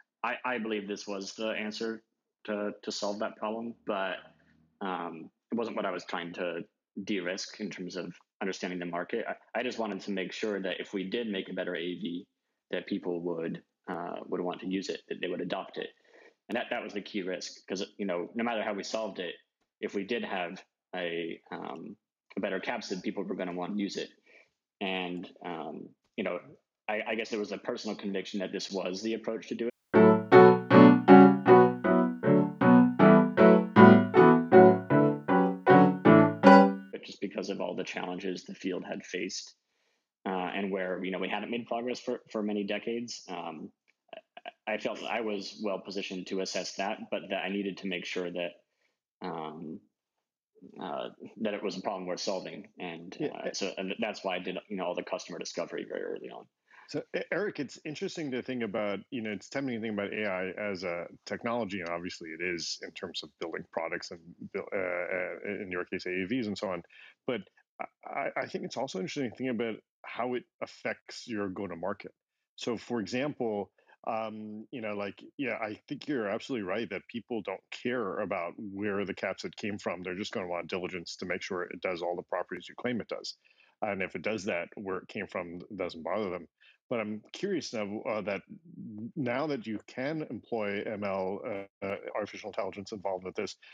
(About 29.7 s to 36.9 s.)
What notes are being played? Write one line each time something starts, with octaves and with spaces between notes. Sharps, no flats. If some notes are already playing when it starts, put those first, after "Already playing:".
A2 F#3 A3 E4 A4
B2 F#3 B3 F#4 A4
B2 F#3 A3 D4
C#3 G3 C#4 F#4
B2 F#3 B3 F#4 B4
F#3 B3 E4 B4
D3 F#3 A3
B2 F#3 B3
E3 G3 B3 E4 A4
F#3 A3 E4 B4
A2 G3 B3 F#4
E3 B3 F#4 A4
A2 F#3 C#4 F#4 B4
D3 A3 E4 B4
F#3 C#4 G4 B4
D3 F#3 C#4 F#4 B4
A2 E3 A3 D4 A4
G3 C#4 G4 B4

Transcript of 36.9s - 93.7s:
it, just because of all the challenges the field had faced, uh, and where you know we hadn't made progress for for many decades. Um, I felt I was well positioned to assess that, but that I needed to make sure that um, uh, that it was a problem worth solving, and yeah. uh, so and that's why I did you know all the customer discovery very early on. So, Eric, it's interesting to think about, you know, it's tempting to think about AI as a technology, and obviously it is in terms of building products and, uh, uh, in your case, AAVs and so on. But I, I think it's also interesting to think about how it affects your go to market. So, for example, um, you know, like, yeah, I think you're absolutely right that people don't care about where the capsid came from. They're just going to want diligence to make sure it does all the properties you claim it does. And if it does that, where it came from doesn't bother them. But I'm curious now uh, that now that you can employ ML, uh, uh, artificial intelligence involved with this,